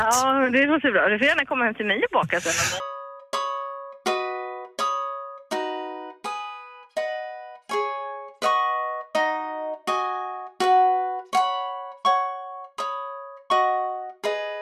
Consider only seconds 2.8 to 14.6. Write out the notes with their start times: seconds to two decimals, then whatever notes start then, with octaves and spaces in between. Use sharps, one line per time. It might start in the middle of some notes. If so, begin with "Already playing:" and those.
Already playing: C#5 B5 D#6
3.33 C#5 B5 D#6
4.06 F#4 B4 D#5
4.79 C#5 B5 D#6
5.51 D#4 F#4 B4
6.24 B4 G#5 D#6
6.97 B4 D#5 F#5
7.69 G#4 C#5 G#5
8.42 B4 D#5 F#5 C#6
9.15 D#4 F#4 D#5
9.87 F#4 D#5 G#5
10.60 F#4 B4 F#5
11.33 C#5 F#5 B5
12.05 C#5 F#5 C#6
12.78 C#5 B5 D#6
13.50 F#4 D#5 F#5 C#6
14.24 G#4 B4 D#5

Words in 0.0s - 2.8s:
Ja, det låter bra. Du får gärna komma hem till mig och baka sen.